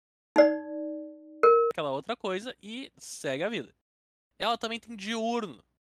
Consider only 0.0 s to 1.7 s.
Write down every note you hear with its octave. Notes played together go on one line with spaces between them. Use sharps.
D#4 D5
A#4